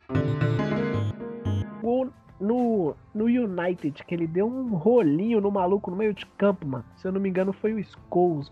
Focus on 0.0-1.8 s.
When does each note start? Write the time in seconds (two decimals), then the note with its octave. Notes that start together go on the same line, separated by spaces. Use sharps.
0.09 C3
0.15 G#2 D3
0.28 A#2
0.41 A#2 D3
0.59 G#3
0.71 G#3
0.76 A#3
0.94 G#2
1.20 A#3
1.45 G2 G#3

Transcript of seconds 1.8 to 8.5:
gol no, no United, que ele deu um rolinho no maluco no meio de campo, mano. Se eu não me engano, foi o Scholes.